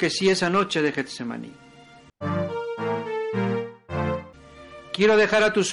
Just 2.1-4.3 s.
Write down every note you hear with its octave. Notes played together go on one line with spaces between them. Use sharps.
G2 D3 F3 D5
A#4
A2 E3 A#3 A#4
A4
A#2 G3 A#3 A#4
F2 D3 F3 A3 C5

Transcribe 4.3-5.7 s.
Quiero dejar a tus